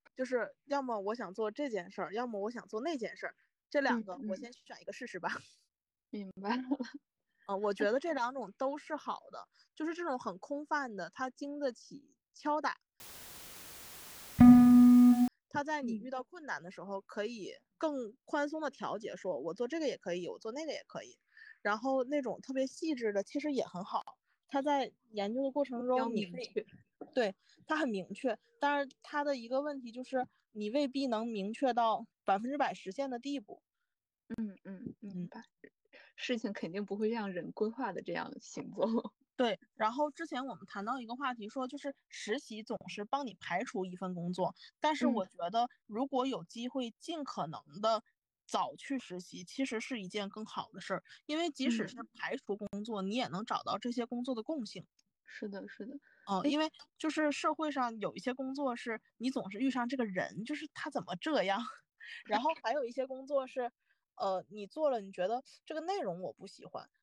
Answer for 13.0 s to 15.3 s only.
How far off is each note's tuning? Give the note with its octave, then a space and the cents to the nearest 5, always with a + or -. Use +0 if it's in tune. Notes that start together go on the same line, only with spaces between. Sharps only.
B3 -10